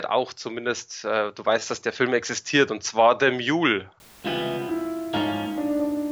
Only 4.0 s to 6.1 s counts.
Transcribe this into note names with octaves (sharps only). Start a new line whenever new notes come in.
C#2 C3 E3 G3 B3 F4
E4
G#2 F3 A#3 C#4 D#4 F4
D4
D4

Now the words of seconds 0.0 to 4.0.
auch, zumindest äh, du weißt, dass der Film existiert und zwar The Mule.